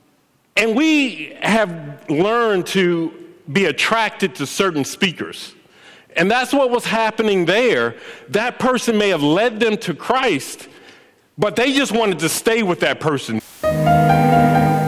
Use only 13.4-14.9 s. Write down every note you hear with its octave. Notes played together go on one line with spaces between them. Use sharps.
D#3 G#3 B3 D#5
F5
G5
F5
G5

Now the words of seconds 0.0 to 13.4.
and we have learned to be attracted to certain speakers. And that's what was happening there. That person may have led them to Christ, but they just wanted to stay with that person.